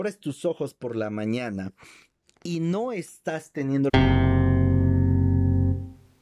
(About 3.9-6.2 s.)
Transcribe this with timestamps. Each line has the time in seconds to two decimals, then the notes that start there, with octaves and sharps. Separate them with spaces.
3.94 F#1 C3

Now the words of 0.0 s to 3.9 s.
abres tus ojos por la mañana y no estás teniendo